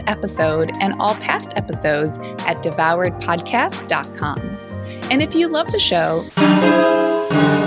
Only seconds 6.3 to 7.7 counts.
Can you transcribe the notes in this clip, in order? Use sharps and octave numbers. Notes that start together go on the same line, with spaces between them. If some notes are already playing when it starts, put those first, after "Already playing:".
F#3 D4
E4 G#4 C5
F#2 D3 G#3